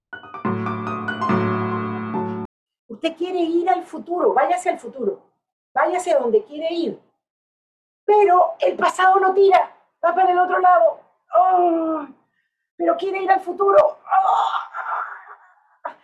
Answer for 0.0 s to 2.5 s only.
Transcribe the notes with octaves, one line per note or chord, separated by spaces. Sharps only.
F#6
D#6
D6
A2 F#3 C6
D6
D#6
F#6
C6
A2 F#3 D6
C6
A2 F#3 A5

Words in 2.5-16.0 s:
Usted quiere ir al futuro, váyase al futuro, váyase a donde quiere ir. Pero el pasado no tira, va para el otro lado. ¡Oh! pero quiere ir al futuro. ¡Oh!